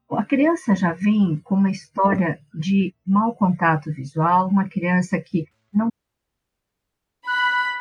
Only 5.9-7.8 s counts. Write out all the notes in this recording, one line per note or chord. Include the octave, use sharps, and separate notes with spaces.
B5 F#6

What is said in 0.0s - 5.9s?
A criança já vem com uma história de mau contato visual, uma criança que não